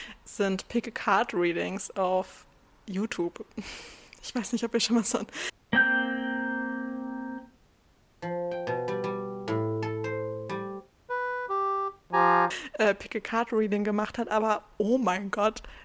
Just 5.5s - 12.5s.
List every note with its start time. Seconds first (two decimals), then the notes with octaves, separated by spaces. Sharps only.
5.73 A#3 C4 G5 G6
8.22 F3
8.51 G5
8.67 B2
8.88 G3
9.04 G3
9.48 A2
9.82 A4
10.04 C5
10.49 G3
11.10 B4
11.49 G4
12.13 F3 G4 G#5 A#5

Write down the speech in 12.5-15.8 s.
äh, Pick-a-Card-Reading gemacht habt, aber oh mein Gott,